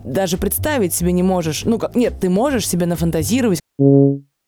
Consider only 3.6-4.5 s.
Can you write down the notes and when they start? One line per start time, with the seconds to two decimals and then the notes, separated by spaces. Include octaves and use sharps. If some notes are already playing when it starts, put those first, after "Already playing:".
3.80 C#3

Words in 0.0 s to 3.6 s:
даже представить себе не можешь, ну, как, нет, ты можешь себе нафантазировать